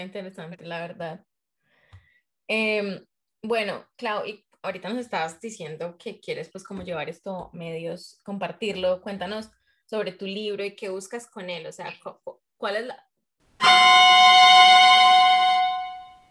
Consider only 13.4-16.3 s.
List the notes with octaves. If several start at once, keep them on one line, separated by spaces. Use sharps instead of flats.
F#5 C6